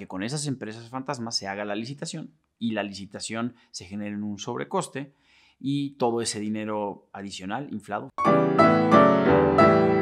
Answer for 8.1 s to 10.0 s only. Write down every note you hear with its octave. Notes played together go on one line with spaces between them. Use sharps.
C#6
C#3 E3 G3 B3 D5 D6
A2 E3 B3 E5 E6
C#3 F#3 A3 D5 D6
E2 D3 G3 B3
A2 E3 G3 E5 E6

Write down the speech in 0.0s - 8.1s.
que con esas empresas fantasma se haga la licitación y la licitación se genere en un sobrecoste y todo ese dinero adicional, inflado,